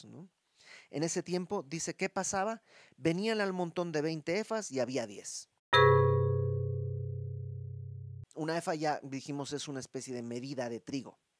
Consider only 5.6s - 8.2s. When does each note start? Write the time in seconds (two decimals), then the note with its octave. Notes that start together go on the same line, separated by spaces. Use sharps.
5.73 G2 C3 G#4 B4 C#6